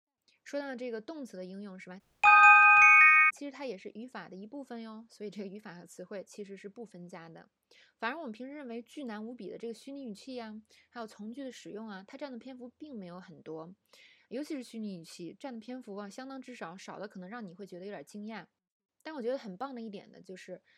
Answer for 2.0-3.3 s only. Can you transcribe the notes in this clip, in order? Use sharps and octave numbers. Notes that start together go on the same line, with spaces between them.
G#5 D#6 G6 D#7
D#7
D#7
D#7
C#7
A#6